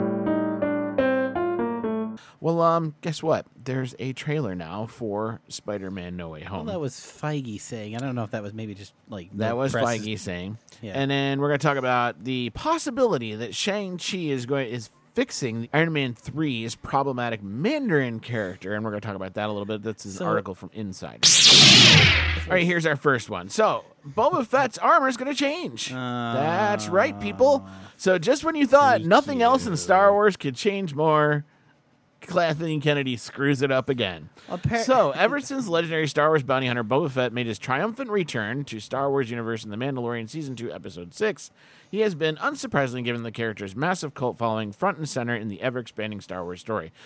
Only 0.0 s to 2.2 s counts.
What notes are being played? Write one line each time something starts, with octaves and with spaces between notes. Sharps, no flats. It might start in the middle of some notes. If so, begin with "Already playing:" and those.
Already playing: A2 G3
D#4
D4
C4
F4
A#3
A3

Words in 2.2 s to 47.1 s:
Well, um, guess what? There's a trailer now for Spider Man No Way Home. Well, that was Feige saying. I don't know if that was maybe just like That was press is- Feige saying. Yeah. And then we're going to talk about the possibility that Shang-Chi is going is fixing the Iron Man 3's problematic Mandarin character, and we're going to talk about that a little bit. That's an So- article from Inside. All right, here's our first one. So, Boba Fett's armor is going to change. That's right, people. So, just when you thought nothing else in Star Wars could change more, Kathleen Kennedy screws it up again. Appar- so, ever since legendary Star Wars bounty hunter Boba Fett made his triumphant return to Star Wars universe in The Mandalorian season 2 episode 6, he has been unsurprisingly given the character's massive cult following front and center in the ever expanding Star Wars story.